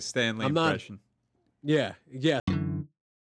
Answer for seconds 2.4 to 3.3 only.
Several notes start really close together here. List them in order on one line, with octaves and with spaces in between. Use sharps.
F#2 E3 D3